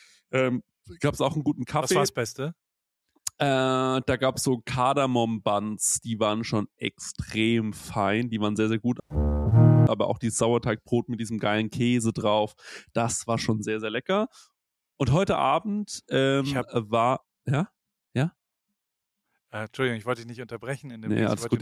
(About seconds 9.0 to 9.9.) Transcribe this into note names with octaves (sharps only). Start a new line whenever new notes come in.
D2
A#2 D#3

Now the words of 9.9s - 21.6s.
aber auch die Sauerteigbrot mit diesem geilen Käse drauf, das war schon sehr, sehr lecker. Und heute Abend ähm, hab, war, ja, ja? Äh, Entschuldigung, ich wollte dich nicht unterbrechen in dem Nee, alles gut.